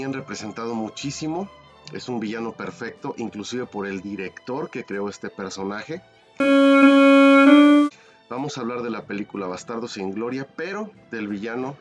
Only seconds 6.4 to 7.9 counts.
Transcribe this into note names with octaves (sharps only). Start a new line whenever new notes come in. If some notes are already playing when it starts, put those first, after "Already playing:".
Already playing: C#4
C#4
D4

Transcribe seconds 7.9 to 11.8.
Vamos a hablar de la película Bastardo sin Gloria, pero del villano